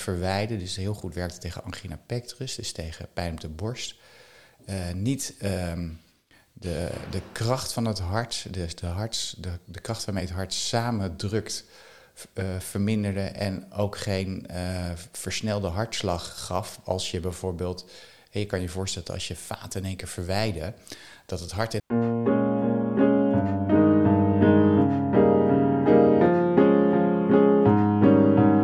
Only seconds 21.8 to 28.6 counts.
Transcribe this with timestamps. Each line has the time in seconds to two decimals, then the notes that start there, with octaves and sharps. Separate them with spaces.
21.90 A#2
22.26 G#3 C#4 G#4
22.62 A#2
22.97 G#3 C#4 G#4
23.33 G2
23.69 D#3 G#3 D#4
24.05 G2
24.41 D#3 G#3 D#4
24.77 C#3
25.13 G3 A#3 D#4 G#4
25.49 C#3
25.86 G3 A#3 D#4 G#4
26.21 F3
26.57 G#3 C#4 G#4
26.93 F3
27.29 G#3 C#4 G#4
27.65 G#2
28.01 D#3 G3 C#4
28.37 G#2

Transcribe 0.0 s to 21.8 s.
verwijde. Dus heel goed werkte tegen angina pectoris, dus tegen pijn op de borst. Uh, niet um, de, de kracht van het hart, dus de, harts, de, de kracht waarmee het hart samendrukt, verminderde. En ook geen versnelde hartslag gaf als je bijvoorbeeld... je kan je voorstellen dat als je vaten in één keer verwijden dat het hart in